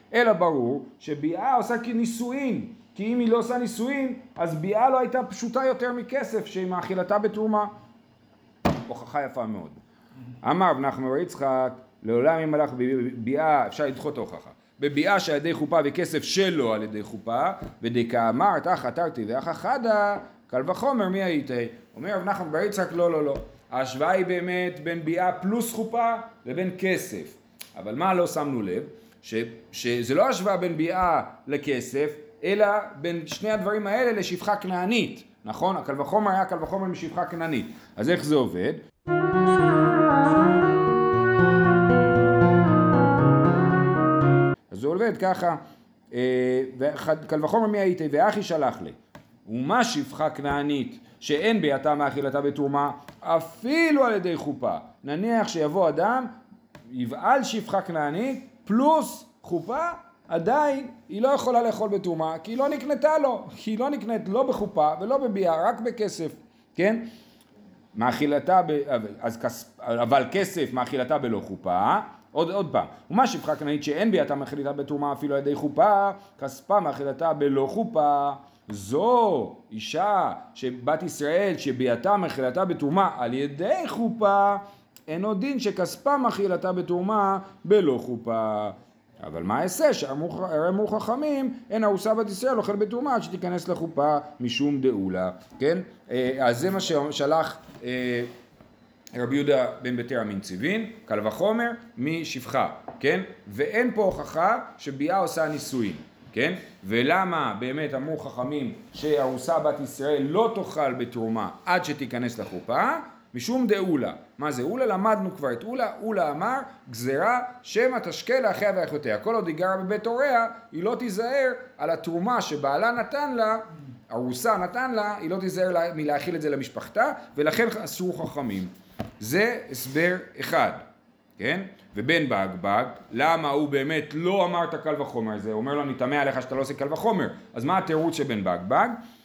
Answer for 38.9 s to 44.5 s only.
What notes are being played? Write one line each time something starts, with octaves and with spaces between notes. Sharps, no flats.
D#3 F4
F#4
F#3 F#4
F#4
D#3 F4
D#4
A#3 F4
D#4
D#3 C#4
D#4
F#3
F4
D#3 F#4
A#3
A#2
F3
A#2 F4
B3
A#2
F3
A#2 D#4
B3 C#4
C#3 D#4
D#4
F3 F4
F#4
C#3 F#4
A#3 D#4
C#3 F4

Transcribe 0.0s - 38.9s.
אלא ברור שביאה עושה כנישואין, כי אם היא לא עושה נישואין, אז ביאה לא הייתה פשוטה יותר מכסף שהיא מאכילתה בתרומה. הוכחה יפה מאוד. אמר רב יצחק, לעולם אם הלך בביאה, אפשר לדחות ההוכחה. בביאה שעל ידי חופה וכסף שלא על ידי חופה, ודקאמר תח חתרתי ואחא חדה, קל וחומר מי הייתי? אומר רב נחמן בר יצחק לא לא לא, ההשוואה היא באמת בין ביאה פלוס חופה לבין כסף, אבל מה לא שמנו לב? ש, שזה לא השוואה בין ביאה לכסף, אלא בין שני הדברים האלה לשפחה כנענית, נכון? הקל וחומר היה קל וחומר משפחה כנענית, אז איך זה עובד?